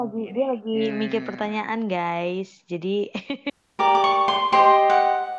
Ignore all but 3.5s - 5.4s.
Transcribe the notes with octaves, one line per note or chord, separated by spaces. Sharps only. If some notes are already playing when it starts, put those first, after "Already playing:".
G4 A#4 D5 D6
D6
C#6
C6
G4 C5 D#5 C6
F#5